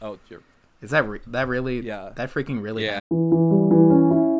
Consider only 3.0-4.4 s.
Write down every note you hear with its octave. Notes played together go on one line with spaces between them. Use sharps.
E3
E3
G3
E3
C#4
E4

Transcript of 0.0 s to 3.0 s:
Oh, you're, Is that re- that really? Yeah. that freaking really Yeah.